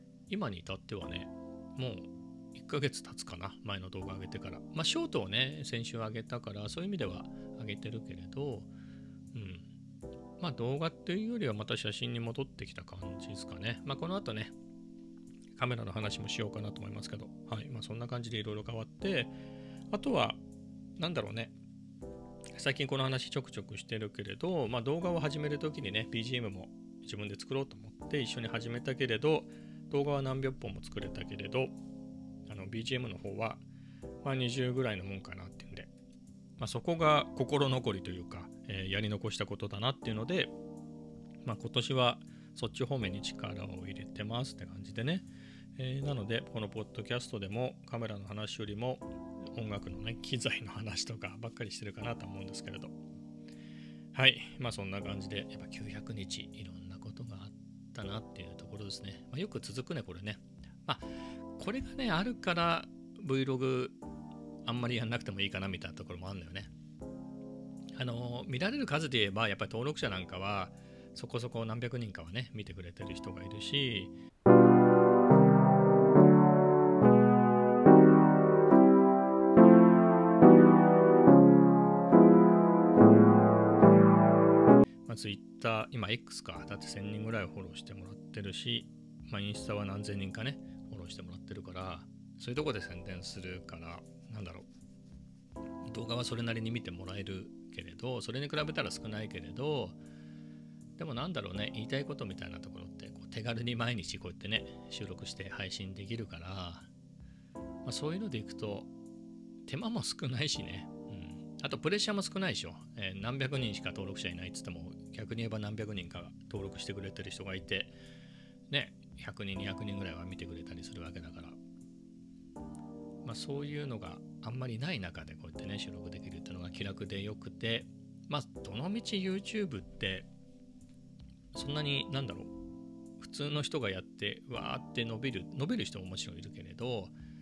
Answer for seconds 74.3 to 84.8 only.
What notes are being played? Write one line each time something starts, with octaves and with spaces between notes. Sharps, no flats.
B2 G3 B3 D4 F4
C3 D#3 G3 B3 D#4
D3 F#3 A3
B2 G#3 B3
D#3 G3 C4 D#4 F#4
G3 C4 E4 G4
F3 A3 C4 E4
E3 G3 B3 D#4 F#4
C#3 F3 G#3 C#4
F3 G#3 B3 E4
A2 F3 G#3 B3
A2 E3 G3
B2 G#3 C#4